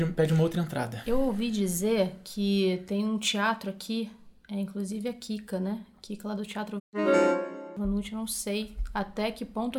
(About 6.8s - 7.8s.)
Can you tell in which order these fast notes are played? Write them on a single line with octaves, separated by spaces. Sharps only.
G#3 D#4 F#3 C#4 F3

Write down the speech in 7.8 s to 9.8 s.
Vanucci, não sei até que ponto